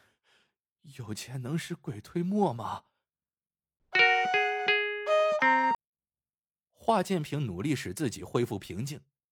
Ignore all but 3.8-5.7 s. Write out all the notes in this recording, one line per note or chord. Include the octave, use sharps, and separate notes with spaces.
F#4 A#4 F#5
G#4
G#4
D#5
C4 A#5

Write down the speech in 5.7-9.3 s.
华建平努力使自己恢复平静，